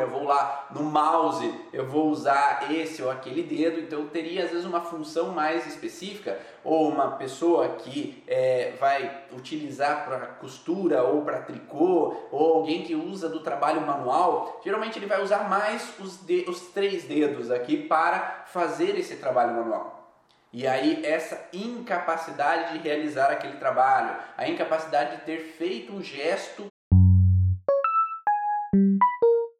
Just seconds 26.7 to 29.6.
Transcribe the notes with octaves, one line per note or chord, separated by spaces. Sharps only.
F#2
C#5
E6
G#5
G3
B5
A#4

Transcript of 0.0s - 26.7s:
eu vou lá no mouse, eu vou usar esse ou aquele dedo, então teria às vezes uma função mais específica, ou uma pessoa que é, vai utilizar para costura ou para tricô, ou alguém que usa do trabalho manual, geralmente ele vai usar mais os, de, os três dedos aqui para fazer esse trabalho manual. E aí essa incapacidade de realizar aquele trabalho, a incapacidade de ter feito um gesto